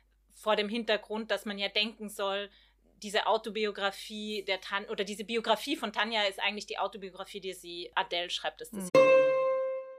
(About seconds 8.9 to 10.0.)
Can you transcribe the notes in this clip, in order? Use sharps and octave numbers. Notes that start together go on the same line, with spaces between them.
C5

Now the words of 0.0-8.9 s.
vor dem Hintergrund, dass man ja denken soll, diese Autobiografie der Tan oder diese Biografie von Tanja ist eigentlich die Autobiografie, die sie Adele schreibt, dass das mhm.